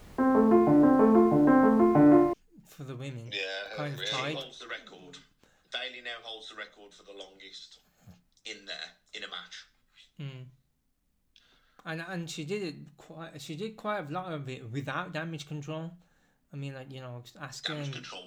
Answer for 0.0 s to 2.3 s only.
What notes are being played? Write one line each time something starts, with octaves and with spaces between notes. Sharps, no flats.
C4
A3
F4
D3
C4
A3
F4
D3
C4
A3
F4
D3
F4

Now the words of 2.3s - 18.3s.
for the women. Yeah, Kind of really. tied. holds the record. Bayley now holds the record for the longest in there in a match. Mm. And and she did it quite. She did quite a lot of it without damage control. I mean, like you know, just Asuka. Damage control